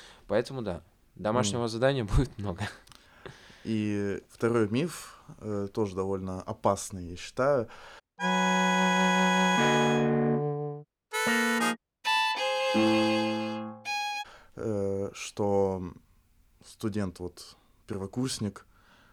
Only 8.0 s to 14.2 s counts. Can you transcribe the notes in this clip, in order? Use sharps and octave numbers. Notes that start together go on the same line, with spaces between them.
F#3 B4 G#5
D3 A#3 F#4 D#5
A4 B4
A#3
F3 D#4 G#4
A5 B5
G#4 C5
A2
G#5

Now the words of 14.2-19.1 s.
э, что студент, вот первокурсник,